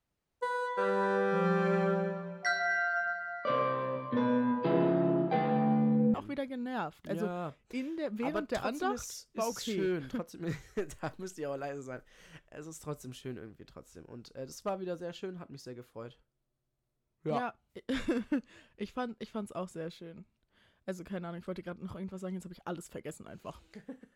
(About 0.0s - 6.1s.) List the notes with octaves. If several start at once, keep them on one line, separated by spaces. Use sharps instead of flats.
B4
G3 B4
F3
F5 F6 G6 B6
C3 C5 D5
B2 B4
C#3 F3 E4 G#4
D2 B4 G5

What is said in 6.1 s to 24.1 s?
auch wieder genervt. Also ja, in der, aber während der trotzdem Andacht ist, war okay. es schön. Trotzdem, da müsst ihr auch leise sein. Es ist trotzdem schön irgendwie trotzdem. Und äh, das war wieder sehr schön, hat mich sehr gefreut. Ja. ich fand ich fand's auch sehr schön. Also keine Ahnung, ich wollte gerade noch irgendwas sagen, jetzt habe ich alles vergessen einfach.